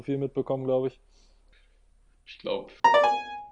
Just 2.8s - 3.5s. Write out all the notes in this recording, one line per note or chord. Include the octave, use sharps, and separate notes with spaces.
A#5
D5
G#5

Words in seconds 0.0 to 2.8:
viel mitbekommen, glaube ich. Ich glaube,